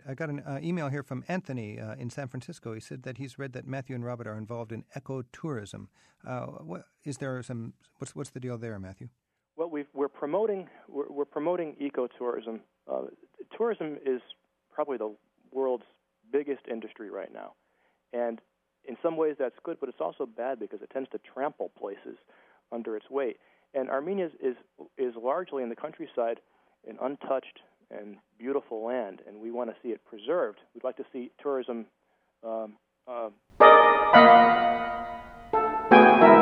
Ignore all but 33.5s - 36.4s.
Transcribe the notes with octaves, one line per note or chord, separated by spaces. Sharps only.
G#4 A#4 D5 D#5
A#3 D#5 F5 F#5 B5
A4
A3 B3 F#4 G#4 G5 G#5
G#3 E4 A#4 E5